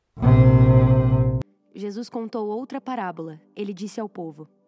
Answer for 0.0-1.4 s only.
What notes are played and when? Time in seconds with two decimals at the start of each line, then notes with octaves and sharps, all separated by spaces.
0.18 A#1 C3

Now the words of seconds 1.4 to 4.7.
Jesus contou outra parábola. Ele disse ao povo: